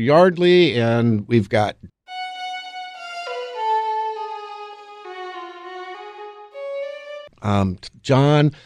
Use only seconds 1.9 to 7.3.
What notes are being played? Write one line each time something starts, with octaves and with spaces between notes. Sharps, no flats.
F#5
F#5
F#5
F5
B4
A4
A4
G#4
G#4
F#4
F4
F#4
G#4
C#5
D5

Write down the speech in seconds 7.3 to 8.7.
um, John.